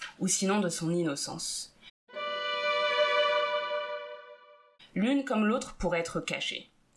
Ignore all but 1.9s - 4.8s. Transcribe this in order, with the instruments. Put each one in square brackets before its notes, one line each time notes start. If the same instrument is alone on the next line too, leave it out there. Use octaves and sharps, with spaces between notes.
[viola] B4 D5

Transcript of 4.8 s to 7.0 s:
L'une comme l'autre pourrait être cachée.